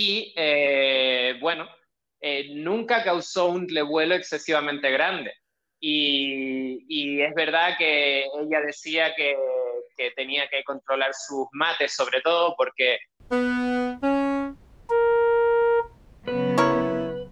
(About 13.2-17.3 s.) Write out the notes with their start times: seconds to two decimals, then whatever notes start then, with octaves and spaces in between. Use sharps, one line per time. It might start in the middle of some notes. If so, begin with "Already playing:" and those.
13.32 B3
14.03 C#4
14.90 A#4
16.28 C#3 F#3 B3 B4
16.58 E4 A#4 C#5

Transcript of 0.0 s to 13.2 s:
Y eh, bueno, eh, nunca causó un revuelo excesivamente grande. Y, y es verdad que ella decía que, que tenía que controlar sus mates, sobre todo porque